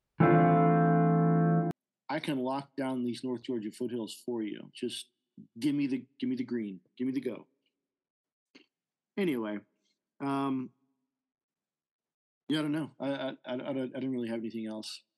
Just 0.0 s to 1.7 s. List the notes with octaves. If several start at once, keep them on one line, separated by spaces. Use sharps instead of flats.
E3 A3 C4 D4 F4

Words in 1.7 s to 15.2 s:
I can lock down these North Georgia foothills for you. Just give me the give me the green, give me the go." Anyway, um, yeah, I don't know. I I, I, I didn't really have anything else.